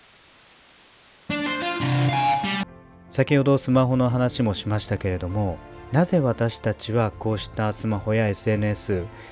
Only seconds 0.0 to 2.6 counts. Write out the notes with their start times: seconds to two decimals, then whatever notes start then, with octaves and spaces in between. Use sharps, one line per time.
1.30 D4
1.46 C5
1.62 F4
1.81 C3 D4
2.09 F5 G#5
2.44 G3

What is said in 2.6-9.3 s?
先ほどスマホの話もしましたけれども なぜ私たちはこうしたスマホや SNS